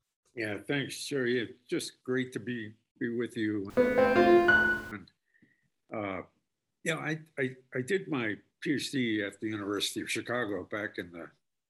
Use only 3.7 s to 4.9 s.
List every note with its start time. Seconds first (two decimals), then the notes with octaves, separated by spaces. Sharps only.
3.77 B3
3.98 C4
4.16 F4
4.48 F#6